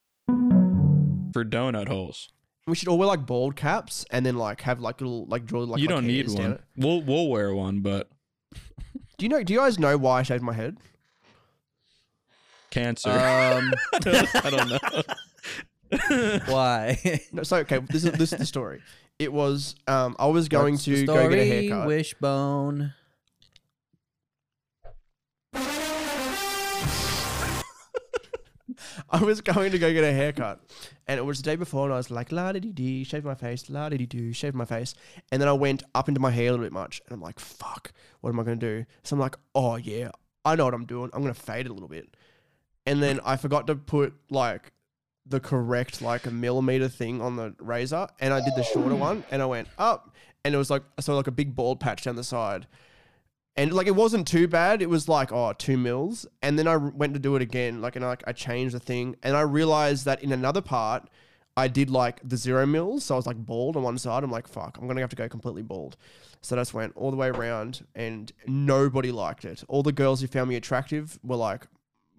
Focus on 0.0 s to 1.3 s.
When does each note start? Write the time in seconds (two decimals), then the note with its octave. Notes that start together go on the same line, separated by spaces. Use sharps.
0.29 B3
0.51 F#3
0.73 F#2 D3